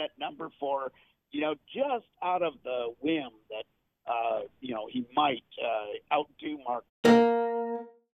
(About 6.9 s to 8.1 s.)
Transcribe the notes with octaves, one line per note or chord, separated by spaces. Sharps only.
A#3